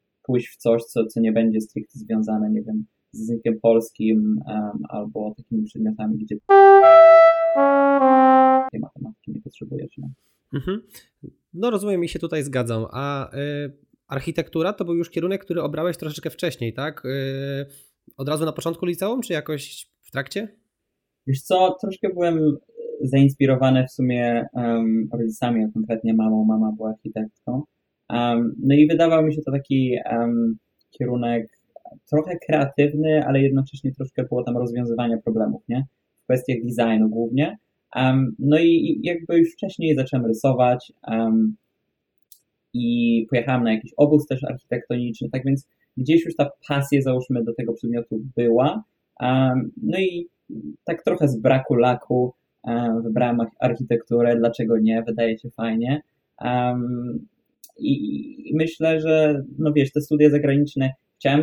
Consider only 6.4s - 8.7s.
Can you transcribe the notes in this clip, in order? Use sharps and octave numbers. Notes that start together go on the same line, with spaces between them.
G4
E5
C#4
C4